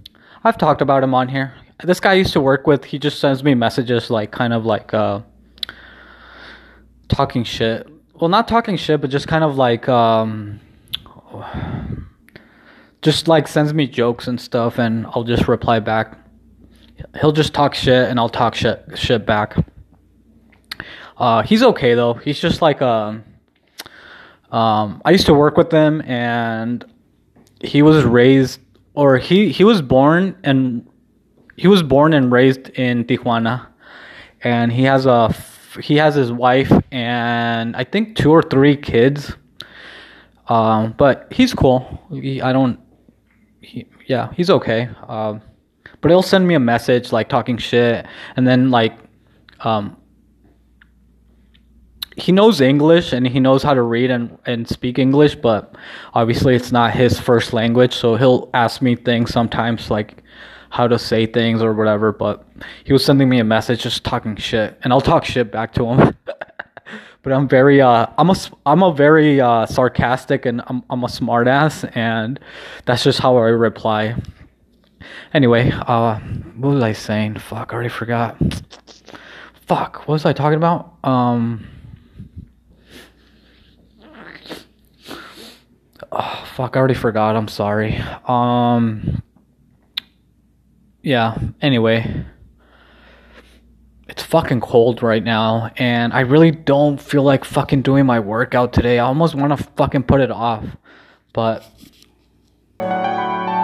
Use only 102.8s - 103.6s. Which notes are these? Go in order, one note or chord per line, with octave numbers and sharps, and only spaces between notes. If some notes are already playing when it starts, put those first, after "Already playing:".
Already playing: A2 F#3 A3 D4 C#5 F#5
F#5
G5
B5
A5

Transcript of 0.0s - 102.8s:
I've talked about him on here. This guy I used to work with, he just sends me messages like kind of like uh talking shit. Well, not talking shit, but just kind of like um just like sends me jokes and stuff and I'll just reply back he'll just talk shit and I'll talk shit shit back. Uh, he's okay though. He's just like um, um, I used to work with him and he was raised or he he was born and he was born and raised in Tijuana, and he has a he has his wife and I think two or three kids. Um, but he's cool. He, I don't. He, yeah, he's okay. Um, but he'll send me a message like talking shit, and then like, um, he knows English and he knows how to read and, and speak English, but obviously it's not his first language. So he'll ask me things sometimes like how to say things or whatever. But he was sending me a message just talking shit, and I'll talk shit back to him. but I'm very uh, I'm a I'm a very uh, sarcastic and I'm I'm a smartass, and that's just how I reply. Anyway, uh, what was I saying? Fuck, I already forgot. Fuck, what was I talking about? Um. Oh, fuck, I already forgot. I'm sorry. Um. Yeah. Anyway, it's fucking cold right now, and I really don't feel like fucking doing my workout today. I almost want to fucking put it off, but